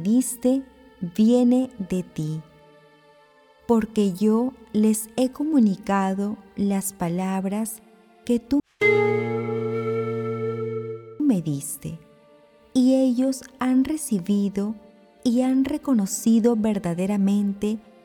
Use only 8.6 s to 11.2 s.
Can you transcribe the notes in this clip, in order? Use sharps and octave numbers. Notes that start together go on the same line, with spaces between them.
A#2 G#4 A4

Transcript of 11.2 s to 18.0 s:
me diste, y ellos han recibido y han reconocido verdaderamente